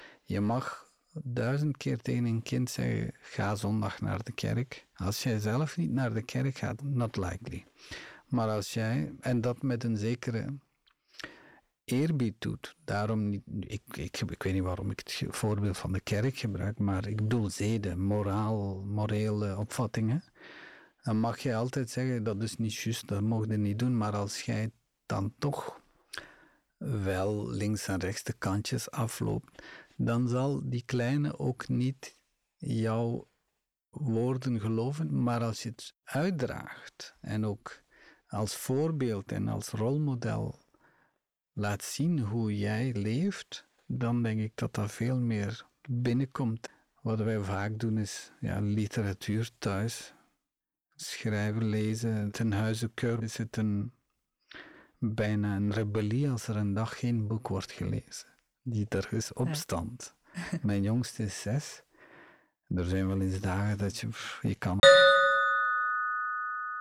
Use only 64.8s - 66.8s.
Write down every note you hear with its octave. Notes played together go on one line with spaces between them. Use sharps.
C#5 D#6 F#6 A6